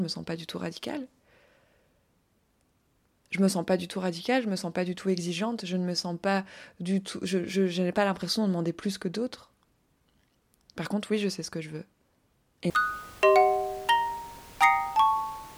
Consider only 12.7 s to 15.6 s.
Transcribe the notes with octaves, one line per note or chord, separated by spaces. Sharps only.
D#6 F#6
G4 D#5 C6
F#5
A#5 A#6 G7
G5 A#5 D#6 A#6 C7 C#7
A5 C#6